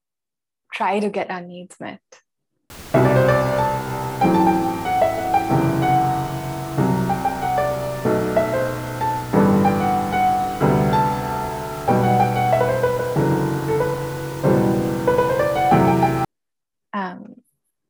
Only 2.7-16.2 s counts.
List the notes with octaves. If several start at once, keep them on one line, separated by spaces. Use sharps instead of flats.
C2 B2 G3 E5
D5
C5
D5
A5
A1 A2 F#3 C4 G5
A5
G5
F#5
E5
F#5
G5
F#1 E2 C3
F#5
C2 C3 F#3
G5
G5
F#5
D5
B1 B2 A3
E5
C5
A5
A1 G2 D3 G3 B3
G5
F#5
F#5
D2 C3 G3 B3
A5
B1 B2 G3 B3 G5
F#5
G5
F#5
E5
B4
C5
B4
B4
F#1 E2 D3 F#3
A4
B4
F#1 E2 B2 G3 B3 C5
B4
B4
C5
D5
F#5
E2 C3 F#3 A3 G5
G5
G5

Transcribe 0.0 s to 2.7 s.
try to get our needs met.